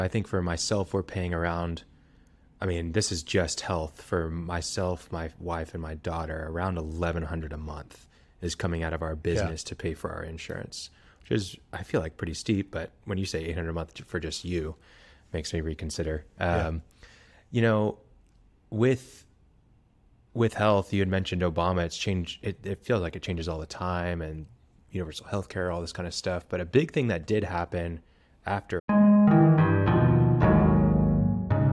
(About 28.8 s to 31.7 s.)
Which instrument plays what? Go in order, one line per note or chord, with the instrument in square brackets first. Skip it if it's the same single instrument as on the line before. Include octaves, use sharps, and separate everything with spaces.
[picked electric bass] G#3
D#3 E3
G2
D#2 B2 F3
A1 D#2 G#2 F#3
G#2 C#3